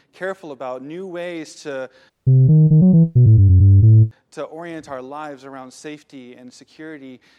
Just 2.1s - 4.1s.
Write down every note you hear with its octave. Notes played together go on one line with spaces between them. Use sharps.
C3
D#3
D#3
F#3
E3
B2
A2
G2
F#2
G2
A2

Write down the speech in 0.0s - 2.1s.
careful about, new ways to,